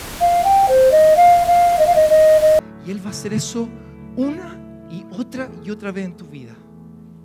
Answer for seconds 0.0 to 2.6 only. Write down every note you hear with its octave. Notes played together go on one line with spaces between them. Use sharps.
F5
G5
C5
D#5
F5
F5
D#5
F5
D#5
D#5
D#5